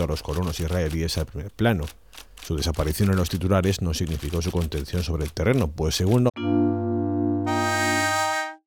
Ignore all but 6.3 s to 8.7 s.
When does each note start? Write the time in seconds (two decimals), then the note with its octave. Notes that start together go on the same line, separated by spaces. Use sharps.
6.36 G2 A#3 D4 F4
7.47 D#4 G5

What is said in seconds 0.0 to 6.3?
a los colonos israelíes al primer plano. Su desaparición en los titulares no significó su contención sobre el terreno, pues según la